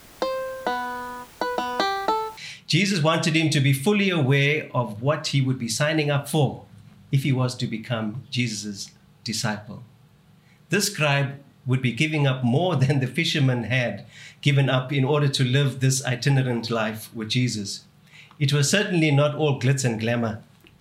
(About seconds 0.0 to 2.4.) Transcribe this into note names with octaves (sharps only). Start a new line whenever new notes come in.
C5
B3
B4
B3
G4
A4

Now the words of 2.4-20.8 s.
Jesus wanted him to be fully aware of what he would be signing up for if he was to become Jesus' disciple. This scribe would be giving up more than the fisherman had given up in order to live this itinerant life with Jesus. It was certainly not all glitz and glamour.